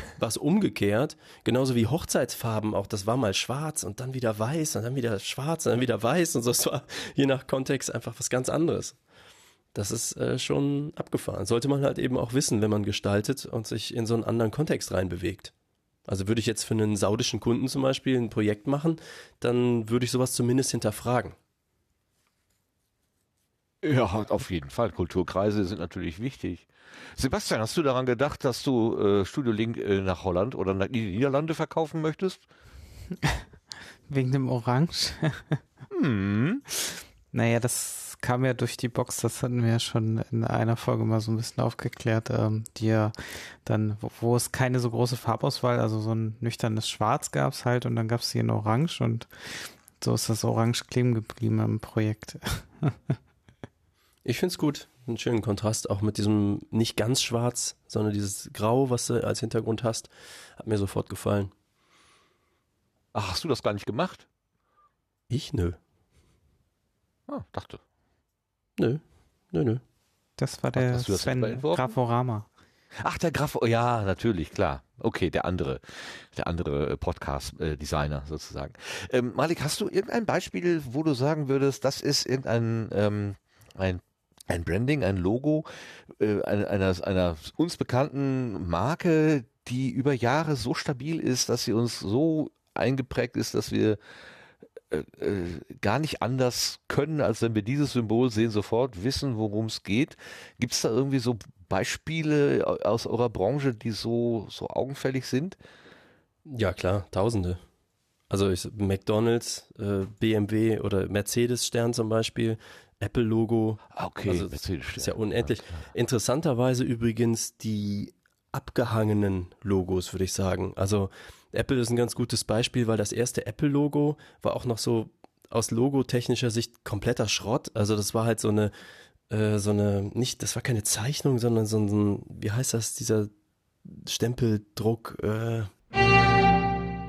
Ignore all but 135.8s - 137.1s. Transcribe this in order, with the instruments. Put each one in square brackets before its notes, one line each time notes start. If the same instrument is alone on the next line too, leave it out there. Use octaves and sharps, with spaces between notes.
[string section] C2 A#2 F3 G4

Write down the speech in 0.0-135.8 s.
war es umgekehrt. Genauso wie Hochzeitsfarben auch. Das war mal schwarz und dann wieder weiß und dann wieder schwarz und dann wieder weiß und so. Es war je nach Kontext einfach was ganz anderes. Das ist äh, schon abgefahren. Sollte man halt eben auch wissen, wenn man gestaltet und sich in so einen anderen Kontext reinbewegt. Also würde ich jetzt für einen saudischen Kunden zum Beispiel ein Projekt machen, dann würde ich sowas zumindest hinterfragen. Ja, auf jeden Fall. Kulturkreise sind natürlich wichtig. Sebastian, hast du daran gedacht, dass du äh, Studio Link äh, nach Holland oder nach die Niederlande verkaufen möchtest? Wegen dem Orange? hm. Naja, das kam ja durch die Box, das hatten wir ja schon in einer Folge mal so ein bisschen aufgeklärt, ähm, die ja dann, wo, wo es keine so große Farbauswahl, also so ein nüchternes Schwarz gab's halt und dann gab's hier ein Orange und So ist das orange kleben geblieben im Projekt. ich finde es gut. Einen schönen Kontrast, auch mit diesem nicht ganz schwarz, sondern dieses Grau, was du als Hintergrund hast. Hat mir sofort gefallen. Ach, hast du das gar nicht gemacht? Ich? Nö. Ah, dachte. Nö. Nö, nö. Das war der Ach, Sven Graforama. Ach, der Graf, ja, natürlich, klar. Okay, der andere, der andere äh, Podcast-Designer sozusagen. Ähm, Malik, hast du irgendein Beispiel, wo du sagen würdest, das ist irgendein ähm, ein, ein Branding, ein Logo äh, einer, einer, einer uns bekannten Marke, die über Jahre so stabil ist, dass sie uns so eingeprägt ist, dass wir äh, äh, gar nicht anders können, als wenn wir dieses Symbol sehen, sofort wissen, worum es geht. Gibt es da irgendwie so Beispiele aus eurer Branche, die so, so augenfällig sind? Ja, klar, tausende. Also ich, McDonalds, äh, BMW oder Mercedes-Stern zum Beispiel, Apple-Logo. Ah, okay, also Mercedes-Stern. Ist ja unendlich. Ja, Interessanterweise übrigens die abgehangenen Logos, würde ich sagen. Also Apple ist ein ganz gutes Beispiel, weil das erste Apple-Logo war auch noch so aus logotechnischer Sicht kompletter Schrott. Also das war halt so eine äh, so eine, nicht, das war keine Zeichnung, sondern so ein, wie heißt das, dieser Stempeldruck, äh,